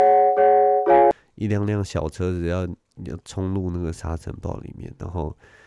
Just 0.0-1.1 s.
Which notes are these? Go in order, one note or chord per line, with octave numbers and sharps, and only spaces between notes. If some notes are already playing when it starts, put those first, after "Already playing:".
Already playing: G#4 C#5 F#5
G#4 C#5 F#5
F4 G#4 C#5 F5 G#5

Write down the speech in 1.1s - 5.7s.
一辆辆小车子要要冲入那个沙尘暴里面，然后